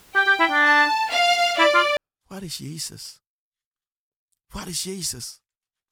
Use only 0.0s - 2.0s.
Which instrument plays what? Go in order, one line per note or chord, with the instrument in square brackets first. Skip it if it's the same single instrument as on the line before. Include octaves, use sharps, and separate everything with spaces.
[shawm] G4 [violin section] G5
[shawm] G4
E4
D4
[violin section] A5
F5
[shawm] E4 [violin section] D5
[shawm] F4